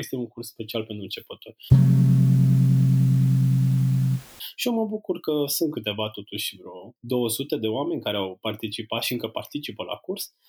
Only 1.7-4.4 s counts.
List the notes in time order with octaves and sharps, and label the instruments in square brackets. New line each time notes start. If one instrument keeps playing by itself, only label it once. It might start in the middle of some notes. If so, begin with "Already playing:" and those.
[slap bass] C3 F3 F#3 A3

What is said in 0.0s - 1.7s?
Este un curs special pentru începători.